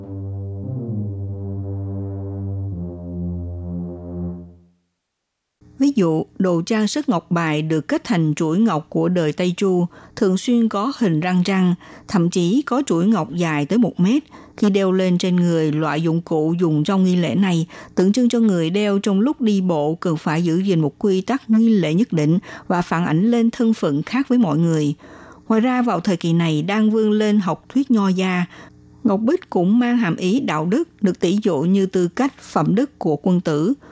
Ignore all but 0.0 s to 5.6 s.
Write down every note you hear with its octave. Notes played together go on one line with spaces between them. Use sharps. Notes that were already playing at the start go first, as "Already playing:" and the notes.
Already playing: G2
C3
A#2
G#2
G2
G2
G2
F2